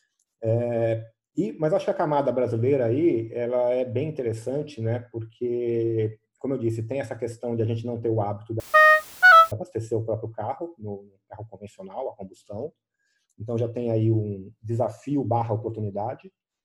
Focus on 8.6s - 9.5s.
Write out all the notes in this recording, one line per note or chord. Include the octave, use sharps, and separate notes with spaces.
D#5
F#5
E5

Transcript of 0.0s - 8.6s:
É, e, mas acho que a camada brasileira aí, ela é bem interessante, né? Porque, como eu disse, tem essa questão de a gente não ter o hábito de